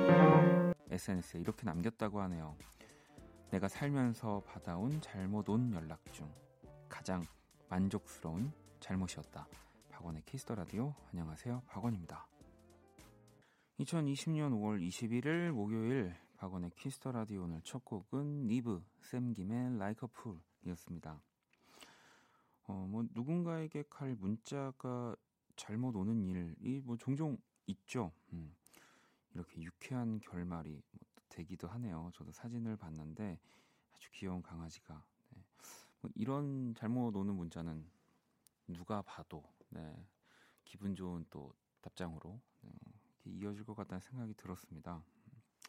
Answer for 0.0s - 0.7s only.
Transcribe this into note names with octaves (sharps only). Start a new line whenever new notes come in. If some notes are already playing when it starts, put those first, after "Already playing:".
Already playing: F#3 C#4 F4 A#4 C#5
F3
D#3
F3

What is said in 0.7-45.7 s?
SNS에 이렇게 남겼다고 하네요. 내가 살면서 받아온 잘못 온 연락 중 가장 만족스러운 잘못이었다. 박원의 Kiss the Radio 안녕하세요. 박원입니다. 2020년 5월 21일 목요일 박원의 Kiss the Radio 오늘 첫 곡은 니브 샘김의 Like a Fool이었습니다. 어, 뭐 누군가에게 갈 문자가 잘못 오는 일이 뭐 종종 있죠. 음, 이렇게 유쾌한 결말이 뭐 되기도 하네요. 저도 사진을 봤는데 아주 귀여운 강아지가 네. 뭐 이런 잘못 오는 문자는 누가 봐도 네, 기분 좋은 또 답장으로 네, 이어질 것 같다는 생각이 들었습니다.